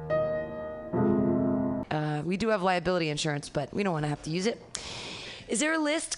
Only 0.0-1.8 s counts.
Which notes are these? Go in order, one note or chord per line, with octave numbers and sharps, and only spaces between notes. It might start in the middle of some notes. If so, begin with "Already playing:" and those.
Already playing: D#2
D#5
G1 F2 C3 F3 G#3